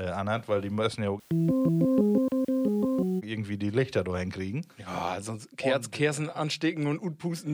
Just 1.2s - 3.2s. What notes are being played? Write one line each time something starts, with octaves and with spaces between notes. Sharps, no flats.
E3
C4
E3
C4
G#3
C4
C4
C4
G#3
C4
F#3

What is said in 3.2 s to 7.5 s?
irgendwie die Lichter da hinkriegen. Ja, sonst Kerz, Kerzen anstecken und utpusten